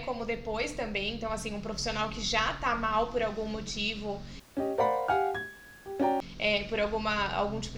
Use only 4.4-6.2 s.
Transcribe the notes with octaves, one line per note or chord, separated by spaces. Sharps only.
C#4 G4 D#5
A#4 C5 D5 F5 F#5 B5
G4 F5 F#5 G#5 F6
G#6
G4
C#4 F#4 D5 G5 A#5